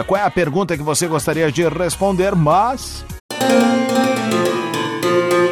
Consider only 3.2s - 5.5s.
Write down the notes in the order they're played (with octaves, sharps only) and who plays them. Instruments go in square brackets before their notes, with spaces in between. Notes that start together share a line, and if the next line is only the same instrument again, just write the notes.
[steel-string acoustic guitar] D4
C4
A#3
C4
A#3
C4
A#3
A3
F3
E3
D3
F3
F3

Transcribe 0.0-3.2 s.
Qual é a pergunta que você gostaria de responder, mas